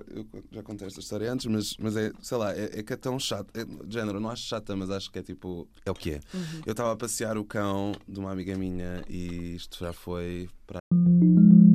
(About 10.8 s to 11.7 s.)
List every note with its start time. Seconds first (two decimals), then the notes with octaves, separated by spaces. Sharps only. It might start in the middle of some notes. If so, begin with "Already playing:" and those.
10.91 F3
11.06 F3
11.22 D#4
11.37 G#3
11.51 F3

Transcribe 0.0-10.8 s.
Eu já contei esta história antes, mas, mas é, sei lá, é, é que é tão chato. É, de género, não acho chata, mas acho que é tipo. É o que é. Eu estava a passear o cão de uma amiga minha e isto já foi para